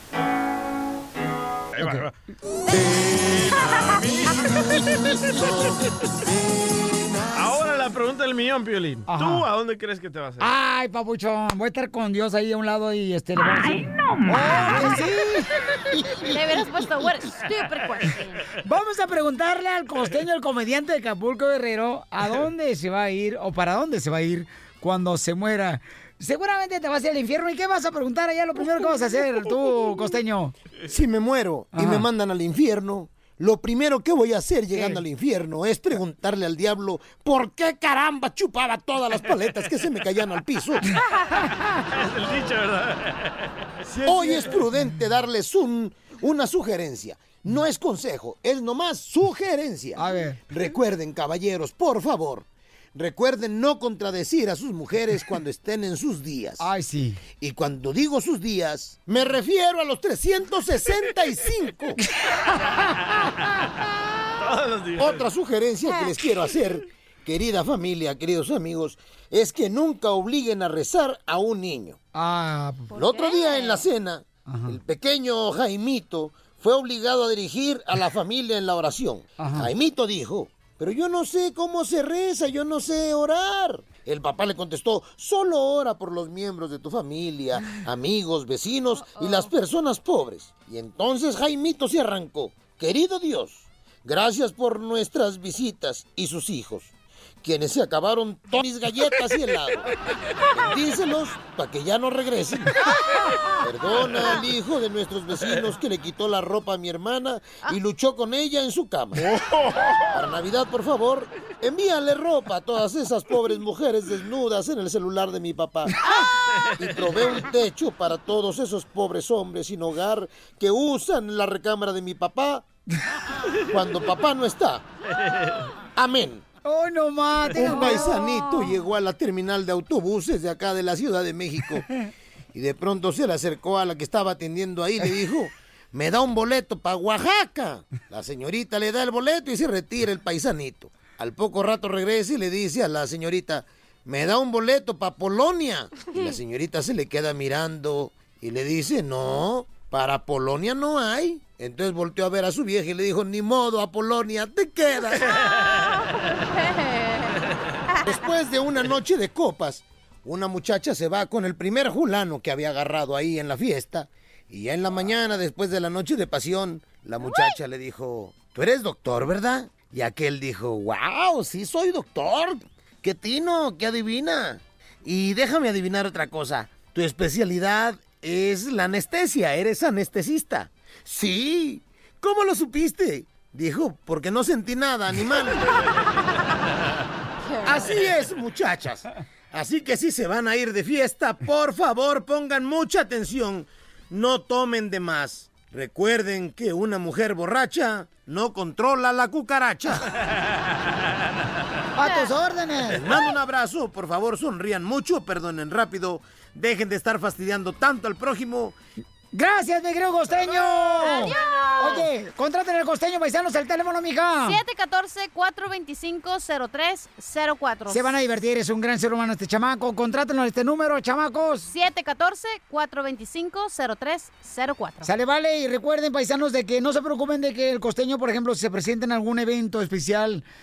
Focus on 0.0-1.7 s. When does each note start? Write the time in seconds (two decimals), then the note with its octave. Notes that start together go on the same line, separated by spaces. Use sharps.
0.13 A2 E3 B3 C#4
1.15 D#3 F#3 B3 C#4 G#4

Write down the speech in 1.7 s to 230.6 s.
Ahí va, ahí va. Ahora la pregunta del millón, Piolín. Ajá. ¿Tú a dónde crees que te vas a ir? Ay, papuchón, voy a estar con Dios ahí a un lado y este... le voy a Ay, no ¡Oh, más. que sí! Le hubieras puesto, what a stupid question. Vamos a preguntarle al costeño, el comediante de Acapulco Guerrero, a dónde se va a ir o para dónde se va a ir cuando se muera. Seguramente te vas a ir al infierno. ¿Y qué vas a preguntar allá? Lo primero que vas a hacer tú, costeño. Si me muero y me mandan al infierno, lo primero que voy a hacer llegando al infierno es preguntarle al diablo por qué caramba chupaba todas las paletas que se me caían al piso. Es el dicho, ¿verdad? Hoy es prudente darles un, una sugerencia. No es consejo, es nomás sugerencia. A ver. Recuerden, caballeros, por favor. Recuerden no contradecir a sus mujeres cuando estén en sus días. Ay, sí. Y cuando digo sus días, me refiero a los 365. Todos los días. Otra sugerencia que les quiero hacer, querida familia, queridos amigos, es que nunca obliguen a rezar a un niño. Ah, El otro día en la cena, el pequeño Jaimito fue obligado a dirigir a la familia en la oración. Jaimito dijo, pero yo no sé cómo se reza, yo no sé orar. El papá le contestó, solo ora por los miembros de tu familia, amigos, vecinos y las personas pobres. Y entonces Jaimito se arrancó. Querido Dios, gracias por nuestras visitas y sus hijos, quienes se acabaron todas mis galletas y helado. Bendícelos para que ya no regresen. Perdona al hijo de nuestros vecinos que le quitó la ropa a mi hermana y luchó con ella en su cama. Para Navidad, por favor, envíale ropa a todas esas pobres mujeres desnudas en el celular de mi papá. Y provee un techo para todos esos pobres hombres sin hogar que usan la recámara de mi papá cuando papá no está. Amén. ¡Oh, no mate! Un paisanito llegó a la terminal de autobuses de acá de la Ciudad de México y de pronto se le acercó a la que estaba atendiendo ahí y le dijo, me da un boleto para Oaxaca. La señorita le da el boleto y se retira el paisanito. Al poco rato regresa y le dice a la señorita, me da un boleto para Polonia. Y la señorita se le queda mirando y le dice, no, para Polonia no hay. Entonces volteó a ver a su vieja y le dijo, ni modo, a Polonia te quedas. Después de una noche de copas, una muchacha se va con el primer julano que había agarrado ahí en la fiesta. Y ya en la mañana, después de la noche de pasión, la muchacha le dijo, tú eres doctor, ¿verdad? Y aquel dijo, wow, sí soy doctor. Qué tino, qué adivina. Y déjame adivinar otra cosa. Tu especialidad es la anestesia, eres anestesista. Sí. ¿Cómo lo supiste? Dijo, porque no sentí nada, animal. Así es, muchachas. Así que si se van a ir de fiesta, por favor pongan mucha atención. No tomen de más. Recuerden que una mujer borracha no controla la cucaracha. ¡A tus órdenes! Les mando un abrazo. Por favor, sonrían mucho, perdonen rápido. Dejen de estar fastidiando tanto al prójimo. ¡Gracias, mi querido costeño! ¡Adiós! Oye, contraten al costeño, paisanos, el teléfono, mija. 714-425-0304. Se van a divertir, es un gran ser humano este chamaco. Contrátenlo a este número, chamacos. 714-425-0304. Sale, vale, y recuerden, paisanos, de que no se preocupen de que el costeño, por ejemplo, si se presenta en algún evento especial,